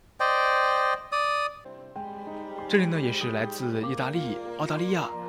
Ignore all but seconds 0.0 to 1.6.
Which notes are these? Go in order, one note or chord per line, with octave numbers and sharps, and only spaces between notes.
C5 D5 D#5 G5
D5 D#6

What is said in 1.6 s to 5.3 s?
这里呢，也是来自意大利、澳大利亚、